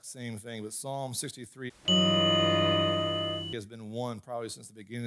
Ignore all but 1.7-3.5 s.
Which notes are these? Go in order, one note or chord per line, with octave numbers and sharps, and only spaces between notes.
G2 E3 F#3 F4 D#5 F#7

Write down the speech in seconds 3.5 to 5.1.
has been one probably since the beginning